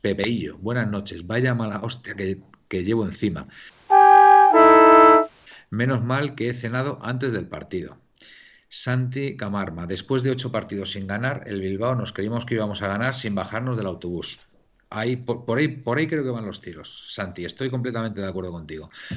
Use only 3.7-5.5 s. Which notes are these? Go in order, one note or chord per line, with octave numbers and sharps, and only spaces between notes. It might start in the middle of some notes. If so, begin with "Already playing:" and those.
G4 G5 G#5
D#4 E4 A4 E5